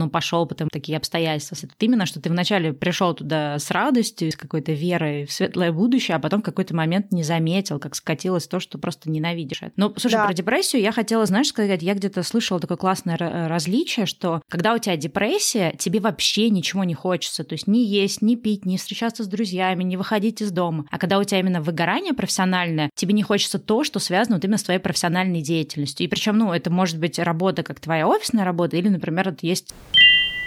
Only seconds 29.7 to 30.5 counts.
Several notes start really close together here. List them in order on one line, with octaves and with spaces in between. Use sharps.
G7 B6 F7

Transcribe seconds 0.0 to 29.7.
но пошел потом такие обстоятельства. Это именно, что ты вначале пришел туда с радостью, с какой-то верой в светлое будущее, а потом в какой-то момент не заметил, как скатилось то, что просто ненавидишь. Ну, слушай, да. про депрессию я хотела, знаешь, сказать, я где-то слышала такое классное различие, что когда у тебя депрессия, тебе вообще ничего не хочется. То есть ни есть, ни пить, ни встречаться с друзьями, не выходить из дома. А когда у тебя именно выгорание профессиональное, тебе не хочется то, что связано вот именно с твоей профессиональной деятельностью. И причем, ну, это может быть работа как твоя офисная работа, или, например, вот есть